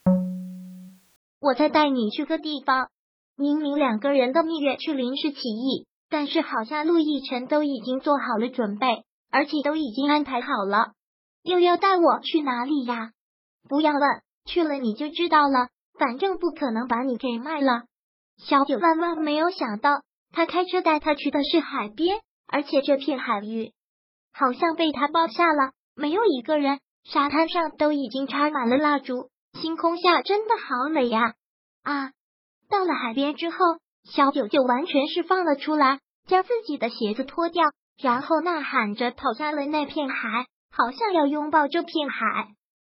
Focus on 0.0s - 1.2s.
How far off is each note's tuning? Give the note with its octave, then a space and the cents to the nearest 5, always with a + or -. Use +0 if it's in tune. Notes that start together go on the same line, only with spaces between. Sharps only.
F#3 -15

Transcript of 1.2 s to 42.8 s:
我再带你去个地方。明明两个人的蜜月却临时起意，但是好像陆亦辰都已经做好了准备。而且都已经安排好了，又要带我去哪里呀？不要问，去了你就知道了。反正不可能把你给卖了。小九万万没有想到，他开车带他去的是海边，而且这片海域好像被他包下了，没有一个人。沙滩上都已经插满了蜡烛，星空下真的好美呀！啊，到了海边之后，小九就完全释放了出来，将自己的鞋子脱掉。然后呐喊着跑下了那片海，好像要拥抱这片海。